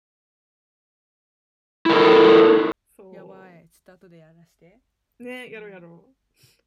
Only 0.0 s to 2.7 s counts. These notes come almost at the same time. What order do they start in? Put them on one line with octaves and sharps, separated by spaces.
E4 A#4 A4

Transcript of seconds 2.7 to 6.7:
そう。やばい。ちょっと後でやらして。ねやろうやろ